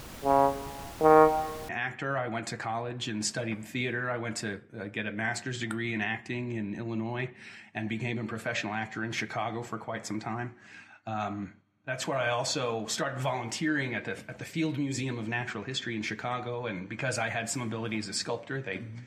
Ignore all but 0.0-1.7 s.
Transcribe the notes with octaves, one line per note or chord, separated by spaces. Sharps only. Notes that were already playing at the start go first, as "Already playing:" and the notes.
C#3
D#3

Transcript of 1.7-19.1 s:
actor. I went to college and studied theater. I went to uh, get a master's degree in acting in Illinois, and became a professional actor in Chicago for quite some time. Um, that's where I also started volunteering at the at the Field Museum of Natural History in Chicago, and because I had some ability as a sculptor, they